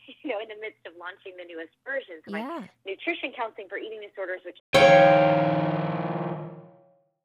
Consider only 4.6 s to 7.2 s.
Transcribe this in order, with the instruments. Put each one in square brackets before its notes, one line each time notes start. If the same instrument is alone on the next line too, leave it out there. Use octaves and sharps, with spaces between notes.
[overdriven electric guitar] D#3 F3 [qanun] C#5 F5 G5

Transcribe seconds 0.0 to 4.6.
you know in the midst of launching the newest version. So my nutrition counseling for eating disorders, which